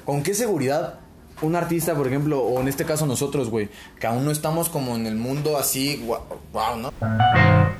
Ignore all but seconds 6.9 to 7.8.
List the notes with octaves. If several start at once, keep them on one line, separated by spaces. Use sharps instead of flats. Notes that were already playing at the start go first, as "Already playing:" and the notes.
A2
A#2 F#5
B1 G2 D#3 F#4 C5